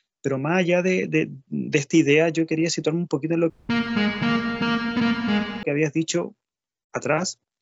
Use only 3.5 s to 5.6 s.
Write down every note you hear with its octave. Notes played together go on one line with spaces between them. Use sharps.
A#3
G#3
A#3
A#3
B3
A#3
G#3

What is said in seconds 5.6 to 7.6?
que habías dicho atrás,